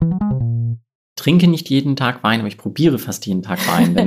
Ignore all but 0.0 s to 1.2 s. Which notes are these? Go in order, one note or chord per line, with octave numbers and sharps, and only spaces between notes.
E3
F#3
G#3
C3
A#2